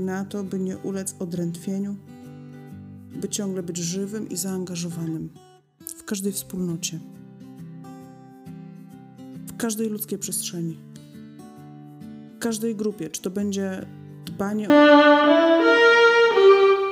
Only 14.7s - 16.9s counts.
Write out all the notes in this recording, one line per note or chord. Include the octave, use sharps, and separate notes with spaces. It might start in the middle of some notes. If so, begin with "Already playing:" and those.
Already playing: D4
E4
A#4
G4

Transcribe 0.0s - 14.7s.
na to, by nie ulec odrętwieniu, by ciągle być żywym i zaangażowanym w każdej wspólnocie każdej ludzkiej przestrzeni. W każdej grupie, czy to będzie dbanie